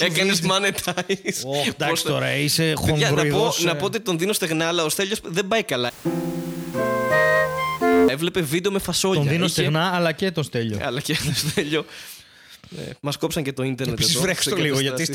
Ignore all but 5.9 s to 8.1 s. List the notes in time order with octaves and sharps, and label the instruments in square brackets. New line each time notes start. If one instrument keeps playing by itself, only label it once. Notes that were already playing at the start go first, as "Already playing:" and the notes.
[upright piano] E3 F3 C4
[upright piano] B2 A3 [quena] C5
[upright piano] D#2 A#4 [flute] D#5
[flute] C6
[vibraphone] C4 A4 [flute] F4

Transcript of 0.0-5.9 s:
Έκανες monetize. Όχι, εντάξει Πώς το- τώρα, είσαι Παιδιά, να, πω, χονδροειδός, να ε. πω ότι τον δίνω στεγνά, αλλά ο Στέλιος δεν πάει καλά.